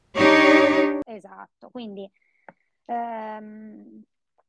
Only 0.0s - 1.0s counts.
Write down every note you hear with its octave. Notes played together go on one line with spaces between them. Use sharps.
D4 D#4 G4 C#5 D5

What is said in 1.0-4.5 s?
Esatto, quindi ehm,